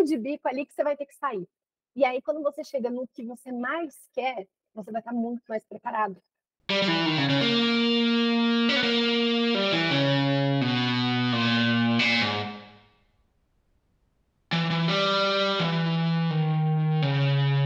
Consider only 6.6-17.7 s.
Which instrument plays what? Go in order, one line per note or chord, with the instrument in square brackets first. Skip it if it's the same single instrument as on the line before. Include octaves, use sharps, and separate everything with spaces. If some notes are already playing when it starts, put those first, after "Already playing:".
[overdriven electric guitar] G3
G3
E3
D#3
C#3
C#3
A#3
C#4
B3
A#3
G3
E3
C#3
B2
A#2
B2
A#2
G#2
E3
E3
G3
E3
D#3
C#3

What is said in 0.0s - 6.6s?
de bico ali que você vai ter que sair. E aí, quando você chega no que você mais quer, você vai estar muito mais preparado.